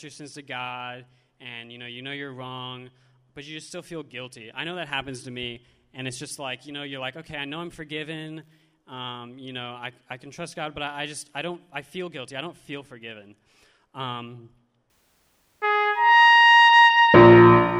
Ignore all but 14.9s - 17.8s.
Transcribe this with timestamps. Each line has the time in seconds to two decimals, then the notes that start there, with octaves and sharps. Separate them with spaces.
15.63 G#4
15.97 A#5
17.14 A#1